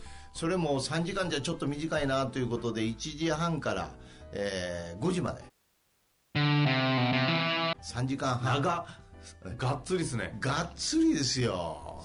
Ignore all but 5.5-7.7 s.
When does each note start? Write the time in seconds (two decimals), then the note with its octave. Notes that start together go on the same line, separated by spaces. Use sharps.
6.36 D3
6.66 C3
6.97 B2
7.13 C3
7.28 E3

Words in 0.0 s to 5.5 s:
それも3時間じゃちょっと短いなということで1時半から、えー、5時まで。